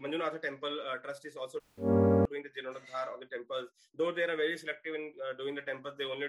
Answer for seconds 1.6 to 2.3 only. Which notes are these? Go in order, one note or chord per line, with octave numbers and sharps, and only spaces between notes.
G2 G3 A#3 C#4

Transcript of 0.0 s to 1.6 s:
Manjunatha Temple uh, Trust is also